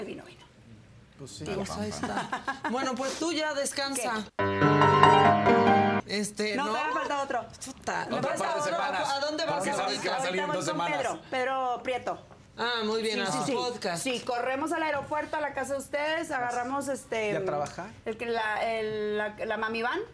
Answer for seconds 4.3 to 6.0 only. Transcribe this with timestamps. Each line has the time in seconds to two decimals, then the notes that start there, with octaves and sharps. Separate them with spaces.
4.39 G2
4.61 D3 G#3
4.81 G2 A#5
4.93 C6
5.03 D3 A#5
5.06 G#3
5.13 G5
5.25 G#2 F5
5.46 G3 F5
5.49 A#3
5.67 G#2 G5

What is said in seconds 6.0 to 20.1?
Este, No, ¿no? todavía falta otro. Puta. Otra ¿Vas par de a- semanas. ¿A dónde vas Porque sabes ahorita? que va a salir en Ahorita dos voy con semanas. Pedro, Pedro Prieto. Ah, muy bien, a su podcast. Sí, corremos al aeropuerto, a la casa de ustedes, agarramos este. ¿Y a trabajar? El, que- la, el- la, la mami van.